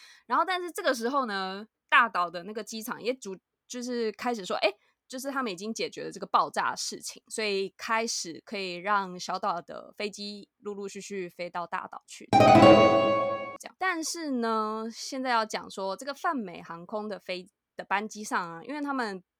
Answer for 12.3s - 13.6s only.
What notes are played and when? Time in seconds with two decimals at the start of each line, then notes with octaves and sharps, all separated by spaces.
12.33 G5
12.40 D#5
12.48 F#5
12.55 E4
12.62 C#5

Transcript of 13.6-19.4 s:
这样，但是呢，现在要讲说这个泛美航空的飞的班机上啊，因为他们